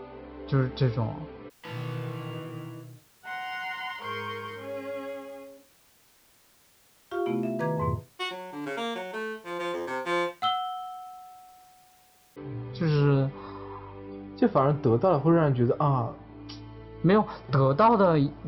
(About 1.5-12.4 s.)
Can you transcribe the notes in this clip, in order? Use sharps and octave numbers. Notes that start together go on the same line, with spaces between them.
B2 D#3 E4 B4 A5
F#5 A#5 C6
G#2 G#4 A#4 C6 C#6 G6
C#4 G#4
F4 G4 F5 C#6
C3 A3 B3 E4
E5
D#3 B4 A#5 D6 G#6
F2 G#2 B2
F#4
F#3
D3
C#3
A#3
F#3
A3
F3
F3
F2
C3
F3
F#5 E6 G7